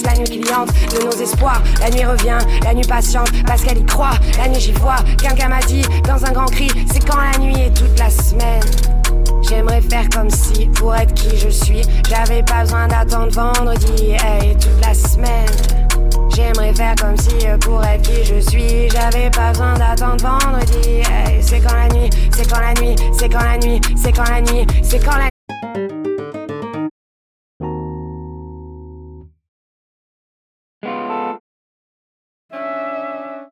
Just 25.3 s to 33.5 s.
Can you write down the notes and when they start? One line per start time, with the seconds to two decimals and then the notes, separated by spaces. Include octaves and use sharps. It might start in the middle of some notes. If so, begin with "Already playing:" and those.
25.49 G#5
25.62 A#3
25.75 G3
25.89 D#3
26.04 G4
26.18 D3
26.34 D#4
26.49 D3
26.62 A#3
26.73 D#3
27.60 D#2 D#3 C4 F#4 A5 A#5
30.83 G#3 B3 F4
31.09 A4
32.53 C#4 D4 E5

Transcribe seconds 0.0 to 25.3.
La nuit cliente de nos espoirs. La nuit revient, la nuit patiente parce qu'elle y croit. La nuit j'y vois. Quelqu'un m'a dit dans un grand cri, c'est quand la nuit et toute la semaine. J'aimerais faire comme si, pour être qui je suis, j'avais pas besoin d'attendre vendredi, hey, toute la semaine. J'aimerais faire comme si, pour être qui je suis, j'avais pas besoin d'attendre vendredi, hey, c'est quand la nuit, c'est quand la nuit, c'est quand la nuit, c'est quand la nuit, c'est quand la